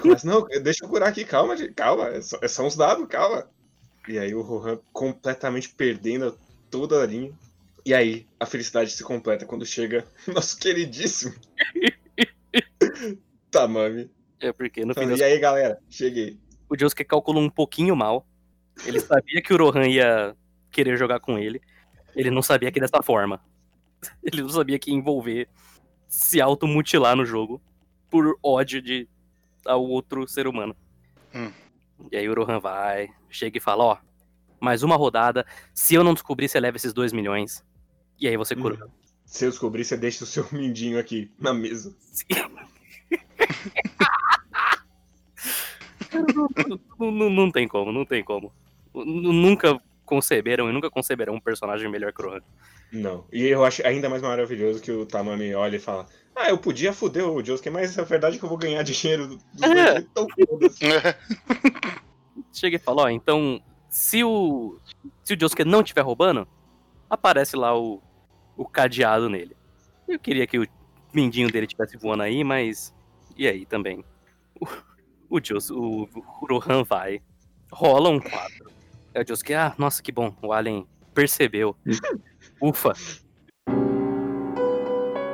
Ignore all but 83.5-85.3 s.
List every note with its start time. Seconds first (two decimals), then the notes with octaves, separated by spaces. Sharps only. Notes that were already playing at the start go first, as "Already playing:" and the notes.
83.67 C#2 B2 G3 C#4
84.56 B4
84.86 B4
85.15 C#5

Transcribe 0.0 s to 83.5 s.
começa, não, deixa eu curar aqui, calma, calma, é só, é só uns dados, calma. E aí o Rohan completamente perdendo toda a linha. E aí a felicidade se completa quando chega nosso queridíssimo Tamami. É porque no fim das e aí galera, cheguei. O Josuke calculou um pouquinho mal. Ele sabia que o Rohan ia querer jogar com ele. Ele não sabia que dessa forma. Ele não sabia que ia envolver se automutilar no jogo por ódio de ao outro ser humano. Hum. E aí o Rohan vai, chega e fala, ó, mais uma rodada, se eu não descobrir, você leva esses dois milhões. E aí você cura. Se eu descobrir, você deixa o seu mindinho aqui na mesa. não, não- não tem como, não tem como. Nunca conceberam e nunca conceberão um personagem melhor que o Rohan. Não. E eu acho ainda mais maravilhoso que o Tamami olha e fala: Ah, eu podia foder o Josuke, mas a verdade é que eu vou ganhar dinheiro do- É. então foda-se. chega e fala, ó, então, se o se o Josuke não estiver roubando, aparece lá o, o cadeado nele. Eu queria que o mindinho dele estivesse voando aí, mas e aí também? O, o, Jos, o, o Rohan vai, rola um quadro. É o Josuke, ah, nossa, que bom, o Alien percebeu. Ufa,